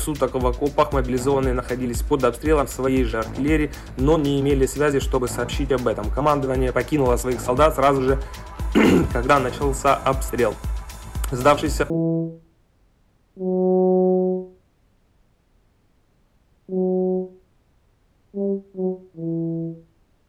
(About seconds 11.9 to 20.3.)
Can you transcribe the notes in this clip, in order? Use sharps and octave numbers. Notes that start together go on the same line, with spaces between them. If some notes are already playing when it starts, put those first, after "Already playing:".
Already playing: E3
F#3
F#3
G3
F#3
E3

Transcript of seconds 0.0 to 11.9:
суток в окопах мобилизованные находились под обстрелом своей же артиллерии, но не имели связи, чтобы сообщить об этом. Командование покинуло своих солдат сразу же, когда начался обстрел. Сдавшиеся в